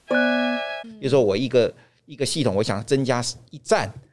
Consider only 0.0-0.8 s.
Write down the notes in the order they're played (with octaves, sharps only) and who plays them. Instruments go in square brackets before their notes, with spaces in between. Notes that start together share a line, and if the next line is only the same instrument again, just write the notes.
[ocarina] B3 [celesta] C5 F#6 [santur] D5 [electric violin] E5 G#5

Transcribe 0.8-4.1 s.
比如说，我一个一个系统，我想增加一站，